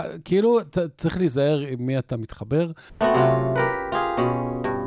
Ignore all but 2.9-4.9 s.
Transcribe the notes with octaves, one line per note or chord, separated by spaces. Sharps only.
A3 B3 C4 F#4
C3 F#3 C#4 F4
G4 A#4 B4
F4 G4 G#4 F5
B2 C#4
G2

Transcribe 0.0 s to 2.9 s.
כאילו, צריך להיזהר עם מי אתה מתחבר,